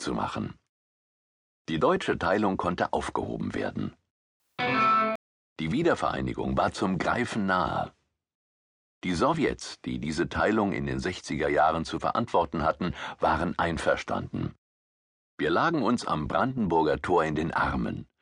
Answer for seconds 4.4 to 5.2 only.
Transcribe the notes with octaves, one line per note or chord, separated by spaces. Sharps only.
B3
C3
A3